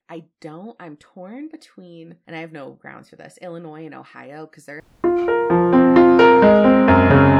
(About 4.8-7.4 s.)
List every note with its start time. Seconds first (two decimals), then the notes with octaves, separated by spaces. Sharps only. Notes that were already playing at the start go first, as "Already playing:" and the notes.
5.04 F4
5.28 A#4
5.50 F3
5.73 C4
5.96 F4
6.19 A#4
6.42 G#3
6.64 C4
6.88 F#2
7.10 C#3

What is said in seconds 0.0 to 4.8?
I don't. I'm torn between, and I have no grounds for this, Illinois and Ohio, because they're